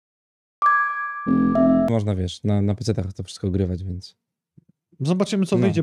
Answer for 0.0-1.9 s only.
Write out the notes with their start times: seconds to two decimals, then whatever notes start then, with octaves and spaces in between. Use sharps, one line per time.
0.62 D6 G#6
1.27 F1
1.55 F1 E5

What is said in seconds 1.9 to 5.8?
można, wiesz, na, na PC-tach to wszystko grywać, więc... Zobaczymy, co No. wyjdzie,